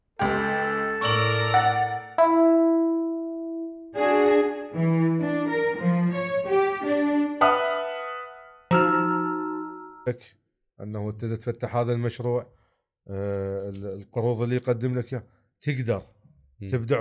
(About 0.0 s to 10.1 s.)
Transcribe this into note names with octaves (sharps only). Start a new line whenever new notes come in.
C#2 G4 A4
A2 A#4 D5 C#6 E6 F#7
F#5 A6
E4
D4 F#4 G#4
E3
D4
A#4
F3
C#5
G4
D4
B4 E5 F#5 A5 D#6 F6
F3 D#4 F#4 A5 A#5 E6 F6